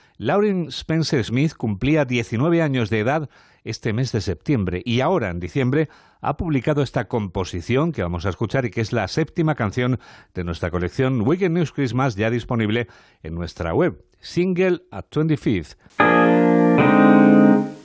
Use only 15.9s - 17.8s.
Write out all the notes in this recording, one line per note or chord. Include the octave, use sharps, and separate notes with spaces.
F3 A#3 D4 G#4
D3 G#3 C4 D#4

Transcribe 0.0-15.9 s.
Lauren Spencer Smith cumplía 19 años de edad este mes de septiembre y ahora, en diciembre, ha publicado esta composición que vamos a escuchar y que es la séptima canción de nuestra colección Weekend News Christmas ya disponible en nuestra web. Single at 25th,